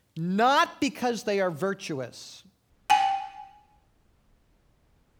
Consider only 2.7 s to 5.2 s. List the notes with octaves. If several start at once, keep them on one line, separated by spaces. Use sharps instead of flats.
G5 G#5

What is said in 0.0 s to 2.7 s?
not because they are virtuous,